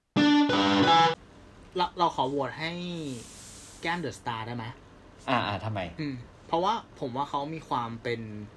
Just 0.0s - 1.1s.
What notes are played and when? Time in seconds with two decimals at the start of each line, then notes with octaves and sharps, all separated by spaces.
0.17 D4
0.50 D4 B4
0.83 B4 G#5